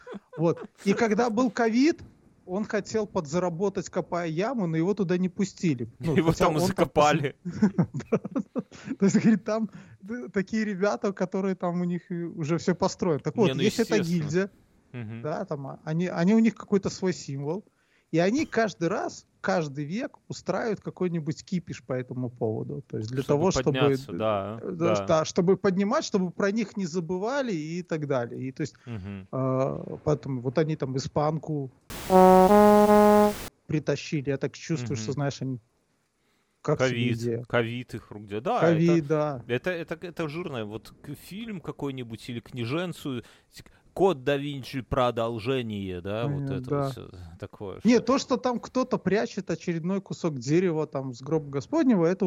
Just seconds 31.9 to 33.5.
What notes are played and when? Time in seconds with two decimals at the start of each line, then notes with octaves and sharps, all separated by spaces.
32.10 F#3
32.49 G#3
32.87 G#3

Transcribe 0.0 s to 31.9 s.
Вот. И когда был ковид, он хотел подзаработать, копая яму, но его туда не пустили. Ну, Его там и закопали. то есть, говорит, там такие ребята, которые там у них уже все построено. Так вот, ну, есть эта гильдия, да, там, а, они, они у них какой-то свой символ, и они каждый раз, каждый век устраивают какой-нибудь кипиш по этому поводу. То есть для Чтобы того, чтобы... подняться, да, э, да. да, чтобы поднимать, чтобы про них не забывали и так далее. И то есть Мгм. э, поэтому вот они там испанку